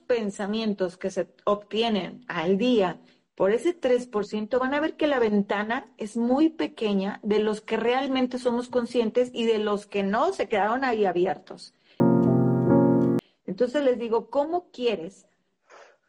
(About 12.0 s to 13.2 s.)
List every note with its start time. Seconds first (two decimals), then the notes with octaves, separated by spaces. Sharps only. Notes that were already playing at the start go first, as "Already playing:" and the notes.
Already playing: C3 F3 A#3 C#4
12.27 C3
12.66 F3 A#3 C#4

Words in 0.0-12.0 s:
pensamientos que se obtienen al día por ese 3%, van a ver que la ventana es muy pequeña de los que realmente somos conscientes y de los que no se quedaron ahí abiertos.